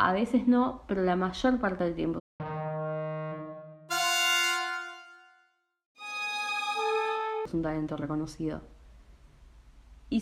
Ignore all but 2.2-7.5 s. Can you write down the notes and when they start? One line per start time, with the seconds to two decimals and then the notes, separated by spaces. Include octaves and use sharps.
2.40 D#3
3.91 F4 F5 F#5
6.01 G#5 D#6
6.77 A4